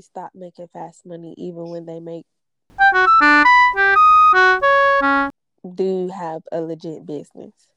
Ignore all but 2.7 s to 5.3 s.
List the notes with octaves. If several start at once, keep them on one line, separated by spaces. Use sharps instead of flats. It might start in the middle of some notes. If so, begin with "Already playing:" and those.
G5
F#4
E6
D4
B5
G4
D#6
F#4
C#5
C#4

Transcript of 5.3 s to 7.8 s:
do have a legit business,